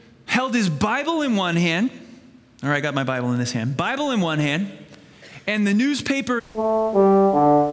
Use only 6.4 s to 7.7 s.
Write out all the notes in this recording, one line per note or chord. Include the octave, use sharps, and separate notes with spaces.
A3
G3
D3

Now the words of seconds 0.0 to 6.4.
held his Bible in one hand. Right, I got my Bible in this hand. Bible in one hand, and the newspaper